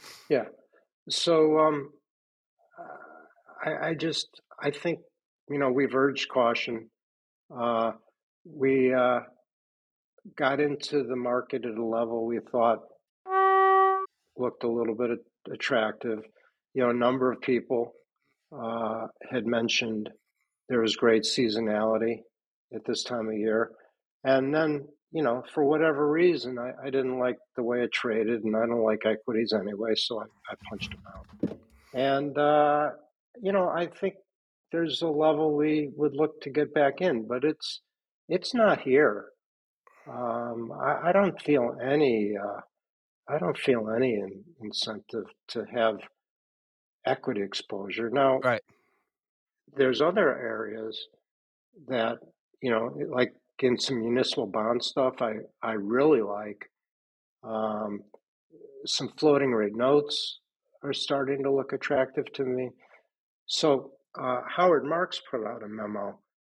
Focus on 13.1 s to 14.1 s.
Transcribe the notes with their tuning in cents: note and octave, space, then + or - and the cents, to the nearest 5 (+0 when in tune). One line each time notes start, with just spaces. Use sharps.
G4 -40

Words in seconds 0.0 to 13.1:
Yeah. So um, I, I just I think you know we've urged caution. Uh, we uh, got into the market at a level we thought